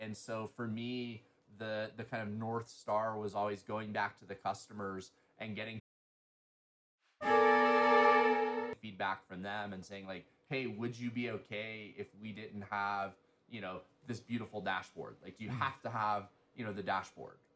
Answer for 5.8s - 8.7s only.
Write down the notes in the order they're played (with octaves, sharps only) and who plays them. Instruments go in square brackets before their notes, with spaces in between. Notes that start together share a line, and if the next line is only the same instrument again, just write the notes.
[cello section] B3 A4 A#4 [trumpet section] D5 [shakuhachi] G#5